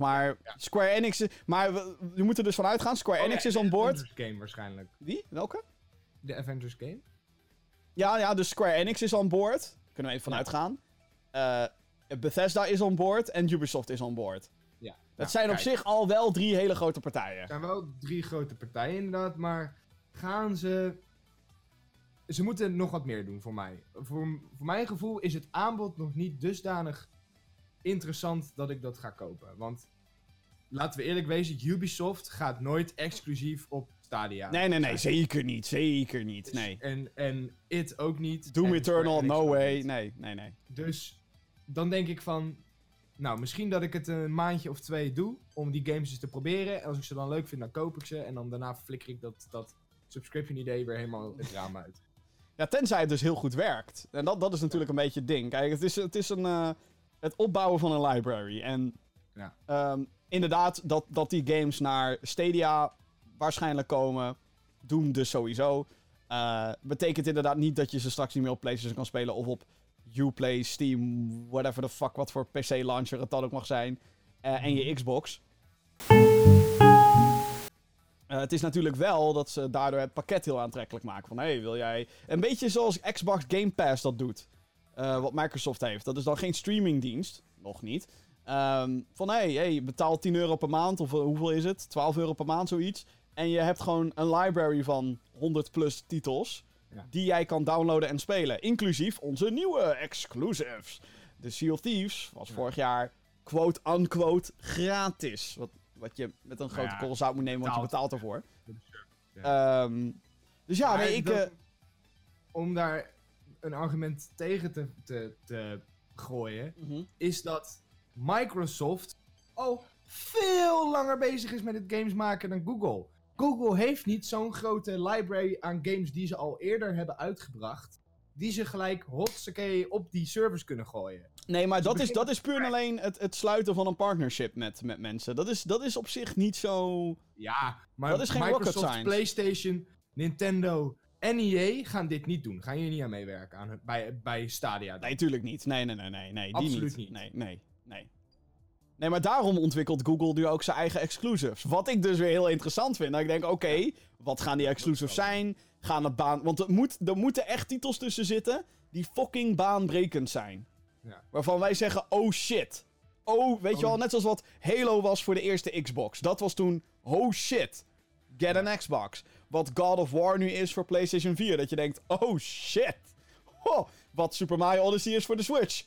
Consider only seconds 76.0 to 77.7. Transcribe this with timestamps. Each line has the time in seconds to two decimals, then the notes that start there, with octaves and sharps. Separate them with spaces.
76.10 A#2 F3 G#3 B3 A4
76.45 G2 D3 G3 C4
76.80 B2 G3 A#3 D4 G#4
77.14 B2 G3 A#3 C#4